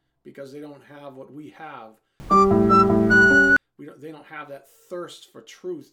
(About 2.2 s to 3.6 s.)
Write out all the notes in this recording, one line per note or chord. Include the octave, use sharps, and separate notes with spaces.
G3 D6
A2
G3 E6
A2
G3 F#6
C#4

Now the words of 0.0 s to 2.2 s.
because they don't have what we have